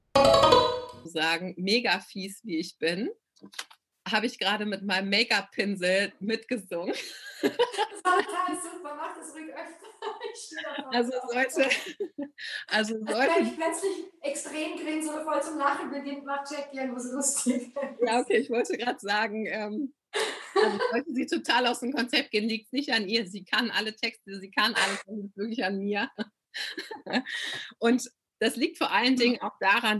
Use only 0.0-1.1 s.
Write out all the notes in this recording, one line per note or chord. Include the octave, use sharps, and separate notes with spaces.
C#4
E5
C#5
D#4
B4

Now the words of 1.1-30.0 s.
sagen, mega fies wie ich bin, habe ich gerade mit meinem Make-up-Pinsel mitgesungen. Das war total super. Mach das ruhig öfter. Also sollte, also Wenn sollte, ich plötzlich extrem grinse oder voll zum Lachen beginnt, macht Jackie irgendwas lustig. ja okay, ich wollte gerade sagen, ähm, also sollte sie total aus dem Konzept gehen, liegt es nicht an ihr. Sie kann alle Texte, sie kann alles, das wirklich an mir. und das liegt vor allen Dingen auch daran,